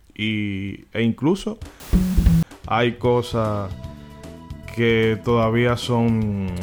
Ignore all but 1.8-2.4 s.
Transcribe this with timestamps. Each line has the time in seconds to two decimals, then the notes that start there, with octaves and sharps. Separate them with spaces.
1.93 F#3
2.17 F#3
2.26 E3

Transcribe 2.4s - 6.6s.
hay cosas que todavía son